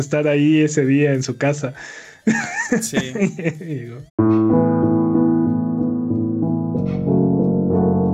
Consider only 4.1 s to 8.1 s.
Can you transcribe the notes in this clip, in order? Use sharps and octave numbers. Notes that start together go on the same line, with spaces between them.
A2
E3 B3
A2
E3 B3
A2
E3 B3
A2
E3 B3
F#1
F#2 C#3 A3 F#4
F#1
F#2 C#3 A3 F#4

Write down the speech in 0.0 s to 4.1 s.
a estar ahí ese día en su casa. Sí. llegó-